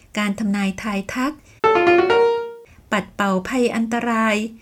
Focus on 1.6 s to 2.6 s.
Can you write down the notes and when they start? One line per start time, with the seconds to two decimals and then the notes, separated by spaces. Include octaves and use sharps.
1.64 A4
1.75 F4
1.87 F4
1.98 F#4
2.10 A#4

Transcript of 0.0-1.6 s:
การทำนายทายทัก